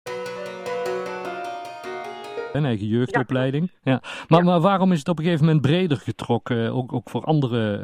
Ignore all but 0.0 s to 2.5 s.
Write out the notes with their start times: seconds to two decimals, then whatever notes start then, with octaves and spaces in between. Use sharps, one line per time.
0.06 F#3 B4
0.26 F#3
0.36 D5
0.46 A#3
0.66 F#3 B4
0.85 F#3 F#4
1.06 D4 F#4
1.25 D#4 F4
1.44 D#4
1.65 D#4
1.84 A#3 F#4
2.04 G#4
2.24 D#4
2.37 A#4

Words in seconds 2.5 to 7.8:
een eigen jeugdopleiding. Ja. Maar, maar waarom is het op een gegeven moment breder getrokken, ook, ook voor andere